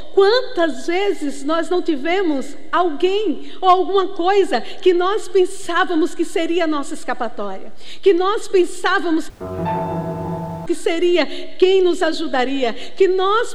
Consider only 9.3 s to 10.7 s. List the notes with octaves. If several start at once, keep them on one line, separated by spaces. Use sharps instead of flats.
F#2
E3
A5
F#2
E3
F#2
E3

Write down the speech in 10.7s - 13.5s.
que seria quem nos ajudaria, que nós